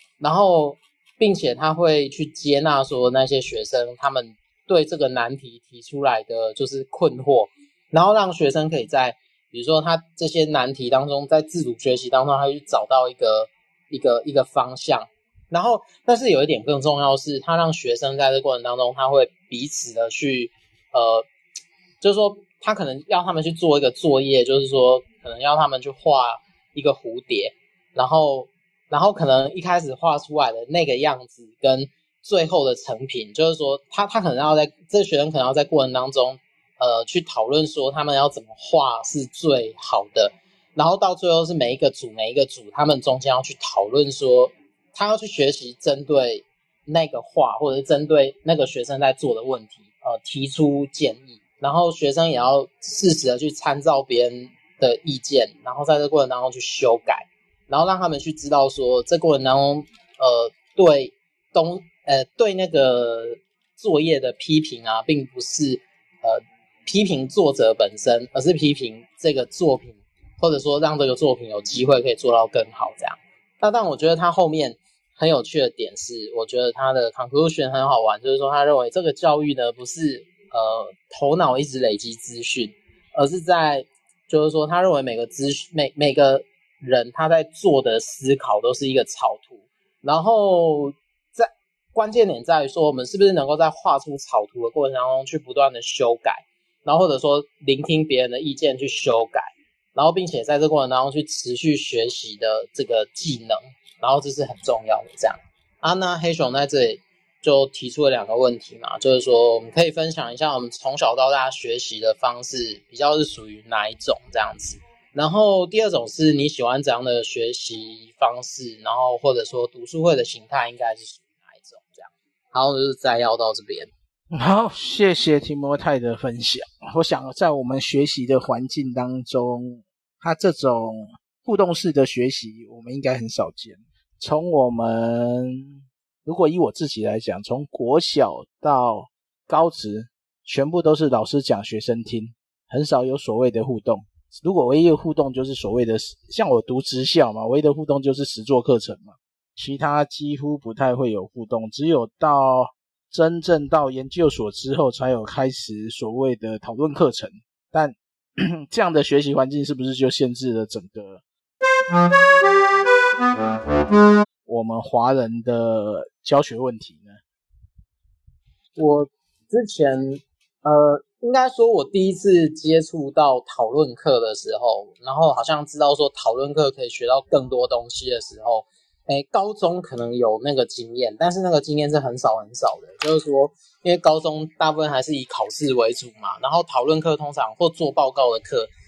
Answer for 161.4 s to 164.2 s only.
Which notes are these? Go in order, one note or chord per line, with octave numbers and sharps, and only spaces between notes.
C5
F3
C#5
G4
B4
B3
A2
D2
G#3